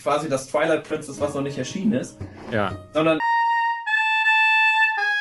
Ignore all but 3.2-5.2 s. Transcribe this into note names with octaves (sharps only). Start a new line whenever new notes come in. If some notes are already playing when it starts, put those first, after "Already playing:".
Already playing: A#5
A5
A5
G#5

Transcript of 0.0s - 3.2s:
quasi das Twilight Princess, was noch nicht erschienen ist. Ja. Sondern